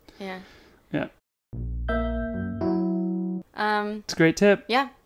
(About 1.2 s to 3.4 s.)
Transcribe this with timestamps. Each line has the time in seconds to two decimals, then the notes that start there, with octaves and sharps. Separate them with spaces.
1.53 A#1
1.88 A#3 E5 G6
2.34 F#2
2.61 F#3 E4